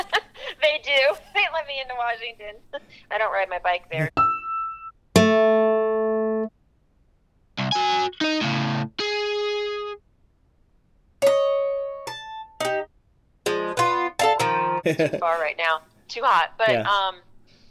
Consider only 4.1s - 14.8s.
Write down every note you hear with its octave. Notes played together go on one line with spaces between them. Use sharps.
E6
A3
C2
F#4 G#5
D#4 D#5
A2 C#3
G#4
C#5 D#5
A5
D#4 G4
F3 G#3
B3 F4
A4 F5 A5
D#3 F3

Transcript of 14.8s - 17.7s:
It's too far right now. Too hot. But Yeah. um,